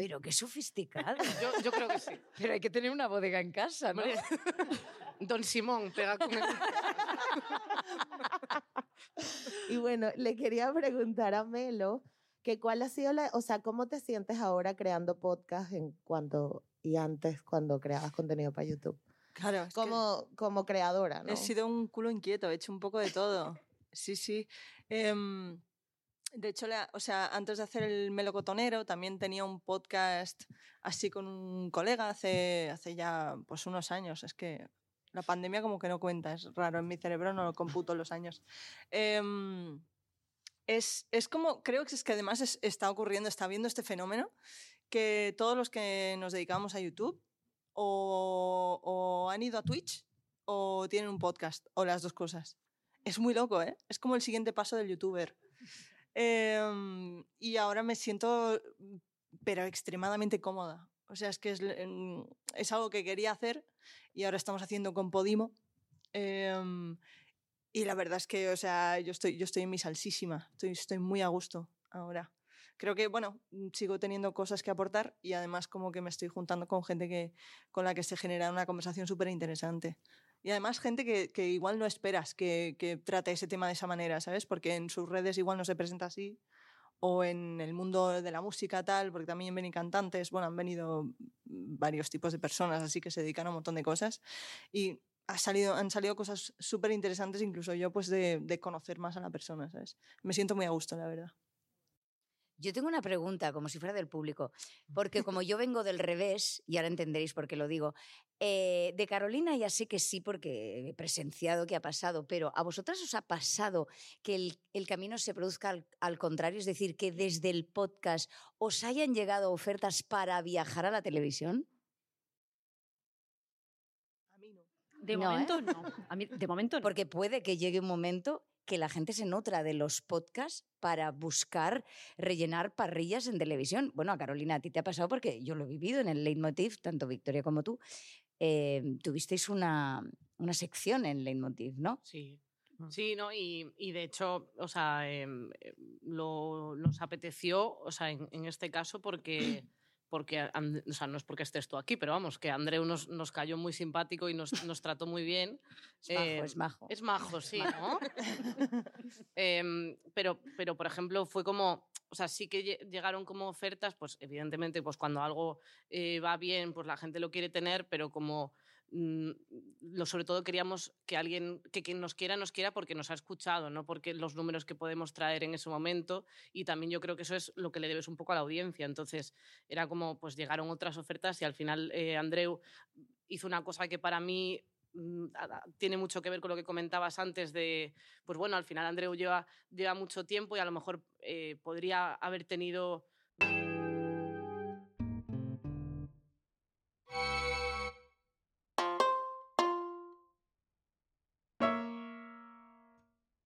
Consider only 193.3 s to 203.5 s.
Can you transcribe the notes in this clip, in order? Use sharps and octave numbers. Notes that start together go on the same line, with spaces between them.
G2 E3 G#4 G5 E7
D#1 G#2 A#3
A2 C3
E1 D3
C#2 B4 G5 C#6 E6 C#7
F3
C5
F4
A#3 C#5 E5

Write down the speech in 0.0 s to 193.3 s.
Pero qué sofisticado. Yo, yo creo que sí. Pero hay que tener una bodega en casa, ¿no? Don Simón pega con el... Y bueno, le quería preguntar a Melo que cuál ha sido la, o sea, ¿cómo te sientes ahora creando podcast en cuanto y antes cuando creabas contenido para YouTube? Claro, Como, como creadora, ¿no? he sido un culo inquieto, he hecho un poco de todo. Sí, sí. Em, de hecho, la- o sea, antes de hacer el melocotonero, también tenía un podcast así con un colega hace, hace ya pues, unos años. Es que la pandemia como que no cuenta, es raro, en mi cerebro no lo computo los años. Em, es, es como, creo que es que además es- está ocurriendo, está viendo este fenómeno, que todos los que nos dedicamos a YouTube o, o han ido a Twitch o tienen un podcast, o las dos cosas. Es muy loco, ¿eh? Es como el siguiente paso del youtuber. Em, y ahora me siento, pero extremadamente cómoda. O sea, es que es, em, es algo que quería hacer y ahora estamos haciendo con Podimo. Em, y la verdad es que, o sea, yo estoy, yo estoy en mi salsísima. Estoy, estoy muy a gusto ahora. Creo que, bueno, sigo teniendo cosas que aportar y además como que me estoy juntando con gente que, con la que se genera una conversación súper interesante. Y además gente que, que igual no esperas que, que trate ese tema de esa manera, ¿sabes? Porque en sus redes igual no se presenta así. O en el mundo de la música tal, porque también ven cantantes, bueno, han venido varios tipos de personas así que se dedican a un montón de cosas. Y ha salido, han salido cosas súper interesantes, incluso yo, pues de, de conocer más a la persona, ¿sabes? Me siento muy a gusto, la verdad. Yo tengo una pregunta, como si fuera del público, porque como yo vengo del revés, y ahora entenderéis por qué lo digo, eh, de Carolina ya sé que sí, porque he presenciado que ha pasado, pero ¿a vosotras os ha pasado que el, el camino se produzca al, al contrario? Es decir, que desde el podcast os hayan llegado ofertas para viajar a la televisión. A no. De ¿eh? momento no. A mí, de momento no. Porque puede que llegue un momento que la gente se nutra de los podcasts para buscar rellenar parrillas en televisión. Bueno, a Carolina, a ti te ha pasado porque yo lo he vivido en el Leitmotiv, tanto Victoria como tú. Eh, tuvisteis una, una sección en Leitmotiv, ¿no? Sí. Sí, ¿no? Y, y de hecho, o sea, em, em, lo, nos apeteció, o sea, en, en este caso, porque, porque o sea, no es porque estés tú aquí, pero vamos, que Andreu nos, nos cayó muy simpático y nos, nos trató muy bien. Es majo, Eh, es majo. Es majo, sí, ¿no? Em, pero, pero, por ejemplo, fue como, o sea, sí que lle- llegaron como ofertas, pues evidentemente, pues cuando algo eh, va bien, pues la gente lo quiere tener, pero como lo, sobre todo queríamos que alguien, que quien nos quiera, nos quiera porque nos ha escuchado, no porque los números que podemos traer en ese momento. Y también yo creo que eso es lo que le debes un poco a la audiencia. Entonces, era como, pues llegaron otras ofertas y al final eh, Andreu hizo una cosa que para mí mm, tiene mucho que ver con lo que comentabas antes de, pues bueno, al final Andreu lleva, lleva mucho tiempo y a lo mejor eh, podría haber tenido